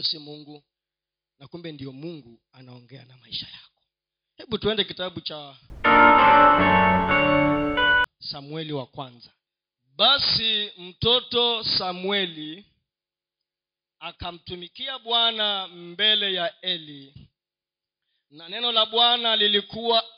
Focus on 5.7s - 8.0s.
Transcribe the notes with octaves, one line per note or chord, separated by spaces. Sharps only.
A#3 D4 D#4 F4 A4 A#4
C#4 D4 F#4 A4 C5
F#2 A3 C#5
D3 C#5
B4